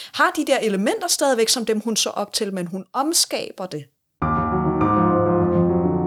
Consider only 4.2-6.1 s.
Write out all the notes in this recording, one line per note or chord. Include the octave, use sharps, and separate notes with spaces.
D#2 D6
D#2
F#3
D#3
G#2 D6
F3
G#2
F3
F2
F2
F#3
D3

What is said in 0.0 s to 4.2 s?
har de der elementer stadigvæk, som dem hun så op til, men hun omskaber det,